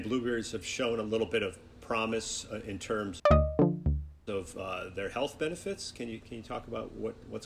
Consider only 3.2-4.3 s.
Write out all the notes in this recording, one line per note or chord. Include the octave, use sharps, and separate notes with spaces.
D5
D2 D#5
D3 F3
D2